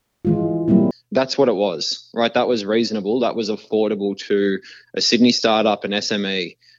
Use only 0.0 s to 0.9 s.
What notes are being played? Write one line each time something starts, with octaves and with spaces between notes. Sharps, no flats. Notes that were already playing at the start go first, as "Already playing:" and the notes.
E3 G#3 F4
F#3 G3 A#3 C4 E4